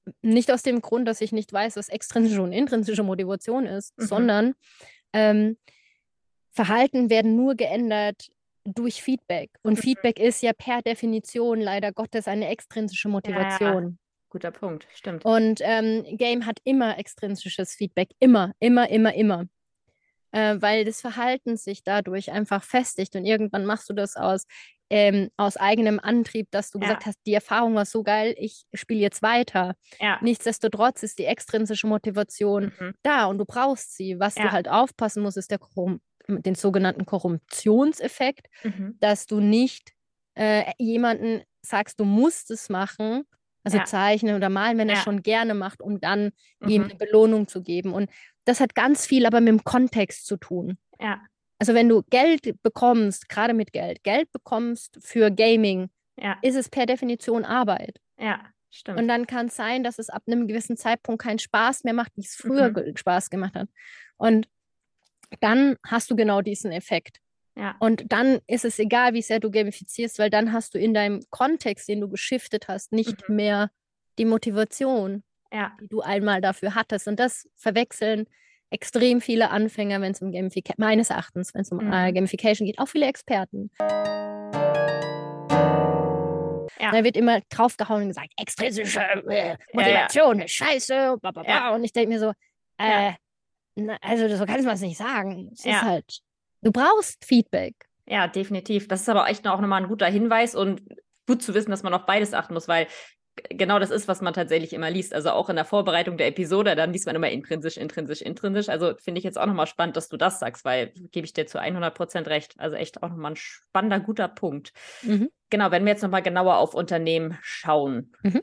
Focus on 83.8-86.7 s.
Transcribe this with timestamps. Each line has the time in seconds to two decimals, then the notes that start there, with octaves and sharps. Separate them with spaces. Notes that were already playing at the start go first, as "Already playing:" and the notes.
Already playing: G#3 D#4 F#5
83.89 B5
84.05 A#5
84.53 D3 F3 A#3 D4
84.74 G#5
84.88 A#5
85.02 B5
85.49 F2 D#3 F#3 B3 D4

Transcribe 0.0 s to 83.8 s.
nicht aus dem Grund, dass ich nicht weiß, was extrinsische und intrinsische Motivation ist, Mhm. sondern ähm, Verhalten werden nur geändert durch Feedback. Und Mhm. Feedback ist ja per Definition leider Gottes eine extrinsische Motivation. Guter Punkt, stimmt. Und ähm, Game hat immer extrinsisches Feedback. Immer, immer, immer, immer. Äh, weil das Verhalten sich dadurch einfach festigt und irgendwann machst du das aus, ähm, aus eigenem Antrieb, dass du Ja. gesagt hast, die Erfahrung war so geil, ich spiele jetzt weiter. Ja. Nichtsdestotrotz ist die extrinsische Motivation Mhm. da und du brauchst sie. Was Ja. du halt aufpassen musst, ist der den sogenannten Korruptionseffekt, Mhm. dass du nicht äh, jemanden sagst, du musst es machen, also Ja. zeichnen oder malen, wenn er Ja. schon gerne macht, um dann ihm Mhm. eine Belohnung zu geben. Und das hat ganz viel aber mit dem Kontext zu tun. Ja. Also wenn du Geld bekommst, gerade mit Geld, Geld bekommst für Gaming, Ja. ist es per Definition Arbeit. Ja. Stimmt. Und dann kann es sein, dass es ab einem gewissen Zeitpunkt keinen Spaß mehr macht, wie es früher mhm. Spaß gemacht hat. Und dann hast du genau diesen Effekt. Ja. Und dann ist es egal, wie sehr du gamifizierst, weil dann hast du in deinem Kontext, den du geschiftet hast, nicht mhm. mehr die Motivation, ja. die du einmal dafür hattest. Und das verwechseln extrem viele Anfänger, wenn es um Gamification, meines Erachtens, wenn es um äh, mhm. äh, Gamification geht, auch viele Experten.